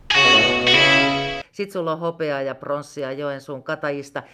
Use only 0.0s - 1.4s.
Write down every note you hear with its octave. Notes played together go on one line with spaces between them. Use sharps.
G#4
C#3 F#4
B2
A2
B2
F#4
C#3 E4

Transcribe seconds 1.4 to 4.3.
Sitten sulla on hopeaa ja pronssia Joensuun katajista.